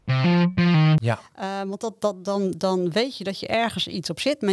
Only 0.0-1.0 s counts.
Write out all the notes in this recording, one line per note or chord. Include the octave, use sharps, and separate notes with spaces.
C3
F3
F3
D#3